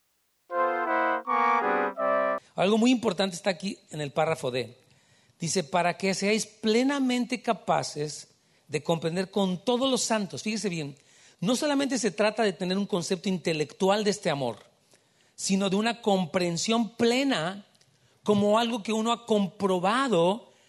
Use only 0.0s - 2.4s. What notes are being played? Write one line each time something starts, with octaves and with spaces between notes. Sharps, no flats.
B3 F4 A4 C5
A#3 E4 C5 D#5 F#5 B5
A#3 B3 G#5 A#5 C#6 D6
G3 B3 C4 D4 F#4 G#4
G3 C4 D5 E5